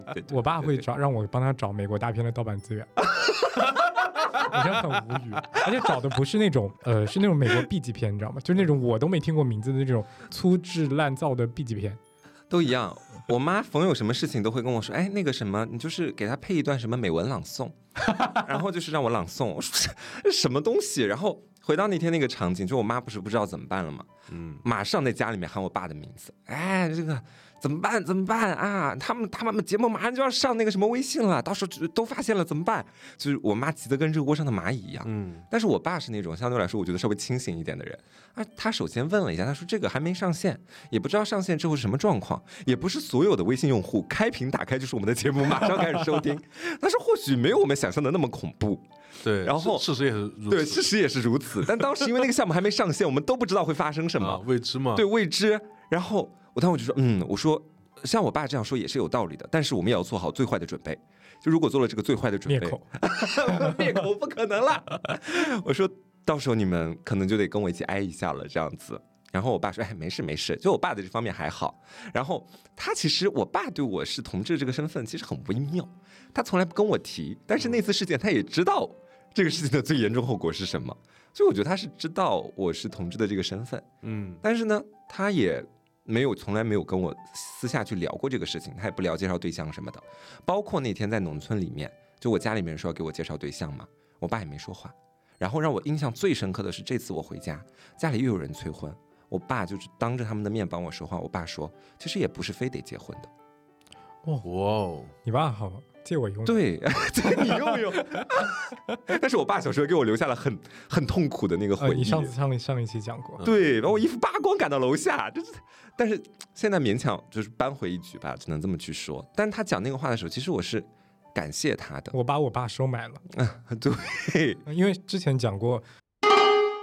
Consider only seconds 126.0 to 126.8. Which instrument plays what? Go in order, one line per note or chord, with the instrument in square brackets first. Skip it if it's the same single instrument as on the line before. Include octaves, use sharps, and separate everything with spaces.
[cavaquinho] G#4
G4
G#4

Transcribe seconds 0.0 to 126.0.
对，对我爸会找让我帮他找美国大片的盗版资源， 我真的很无语，而且找的不是那种呃，是那种美国 B 级片，你知道吗？就是那种我都没听过名字的那种粗制滥造的 B 级片。都一样。我妈逢有什么事情都会跟我说，哎，那个什么，你就是给她配一段什么美文朗诵，然后就是让我朗诵。我说这什么东西？然后回到那天那个场景，就我妈不是不知道怎么办了吗？嗯，马上在家里面喊我爸的名字，哎，这个怎么办？怎么办啊？他们他们节目马上就要上那个什么微信了，到时候都发现了怎么办？就是我妈急得跟热锅上的蚂蚁一样。嗯，但是我爸是那种相对来说我觉得稍微清醒一点的人啊，他首先问了一下，他说这个还没上线，也不知道上线之后是什么状况，也不是所有的微信用户开屏打开就是我们的节目，马上开始收听。他说或许没有我们想象的那么恐怖，对，然后事事实也是如此，对，事实也是如此。但当时因为那个项目还没上线，我们都不知道会发生什么，啊未知嘛，对未知。然后我当时我就说，嗯，我说像我爸这样说也是有道理的，但是我们也要做好最坏的准备。就如果做了这个最坏的准备，灭口，灭口不可能了。我说到时候你们可能就得跟我一起挨一下了，这样子。然后我爸说：“哎，没事没事，就我爸的这方面还好。然后他其实，我爸对我是同志这个身份其实很微妙，他从来不跟我提。但是那次事件，他也知道这个事情的最严重后果是什么，所以我觉得他是知道我是同志的这个身份。嗯但是呢，他也没有从来没有跟我私下去聊过这个事情，他也不聊介绍对象什么的。包括那天在农村里面，就我家里面说要给我介绍对象嘛，我爸也没说话。然后让我印象最深刻的是，这次我回家，家里又有人催婚，我爸就是当着他们的面帮我说话。我爸说，其实也不是非得结婚的，哇哦，你爸好吗？借我用。对，对你用用。但是我爸小时候给我留下了很很痛苦的那个呃，回忆。你上次上上一期讲过，对，把我衣服扒光赶到楼下，就是，但是现在勉强就是扳回一局吧，只能这么去说。但他讲那个话的时候，其实我是感谢他的，我把我爸收买了，对，因为之前讲过，